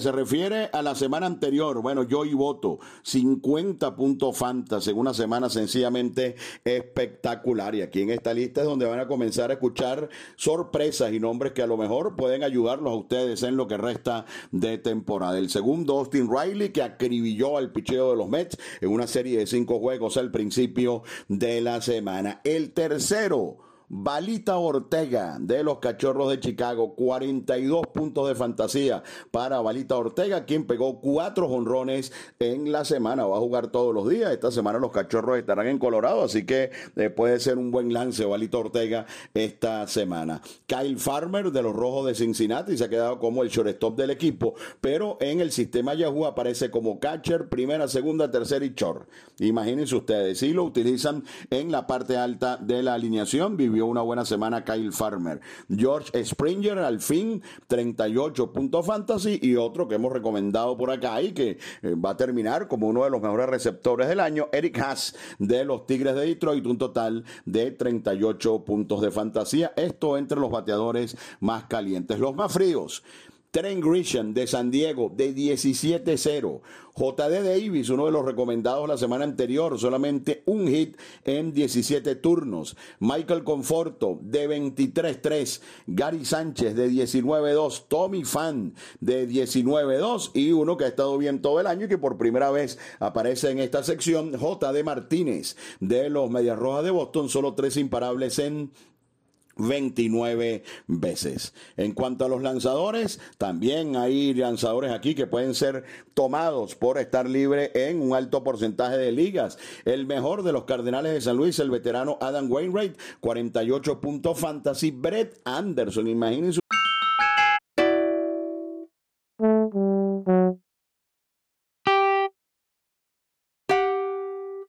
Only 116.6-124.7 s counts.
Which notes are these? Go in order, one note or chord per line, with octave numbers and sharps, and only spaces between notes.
E6 G6 C#7 F7
G7
E6
G#5 F#6 G#6 C#7 E7
G#5 G#6 C7 E7 F#7
E4 F#4 D5
A3
G3
F#3
G4
G4 F#5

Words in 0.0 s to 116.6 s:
se refiere a la semana anterior, bueno, yo y voto 50 puntos fantasy en una semana sencillamente espectacular. Y aquí en esta lista es donde van a comenzar a escuchar sorpresas y nombres que a lo mejor pueden ayudarlos a ustedes en lo que resta de temporada. El segundo, Austin Riley, que acribilló al picheo de los Mets en una serie de cinco juegos. El principio de la semana. El tercero, Balita Ortega de los Cachorros de Chicago, 42 puntos de fantasía para Balita Ortega, quien pegó cuatro jonrones en la semana. Va a jugar todos los días. Esta semana los Cachorros estarán en Colorado, así que eh, puede ser un buen lance Balita Ortega esta semana. Kyle Farmer de los Rojos de Cincinnati se ha quedado como el shortstop del equipo, pero en el sistema Yahoo aparece como catcher, primera, segunda, tercera y short. Imagínense ustedes, si lo utilizan en la parte alta de la alineación, vivió una buena semana Kyle Farmer. George Springer al fin 38 puntos fantasy y otro que hemos recomendado por acá y que eh, va a terminar como uno de los mejores receptores del año, Eric Haas de los Tigres de Detroit, un total de 38 puntos de fantasía. Esto entre los bateadores más calientes. Los más fríos. Trent Grisham de San Diego de 17-0. JD Davis, uno de los recomendados la semana anterior, solamente un hit en 17 turnos. Michael Conforto de 23-3. Gary Sánchez de 19-2. Tommy Fan de 19-2. Y uno que ha estado bien todo el año y que por primera vez aparece en esta sección, JD Martínez de los Medias Rojas de Boston. Solo tres imparables en 29 veces. En cuanto a los lanzadores, también hay lanzadores aquí que pueden ser tomados por estar libre en un alto porcentaje de ligas. El mejor de los Cardenales de San Luis, el veterano Adam Wainwright, 48 puntos fantasy. Brett Anderson, imagínense